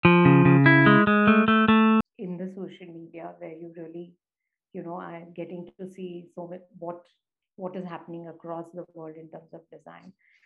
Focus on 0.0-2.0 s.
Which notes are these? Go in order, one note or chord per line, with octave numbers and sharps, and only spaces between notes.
F3
C#3
C#3
E4
G#3
G#3
A3
A3
A3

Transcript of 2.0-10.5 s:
in the social media where you really you know i'm getting to see so much what what is happening across the world in terms of design.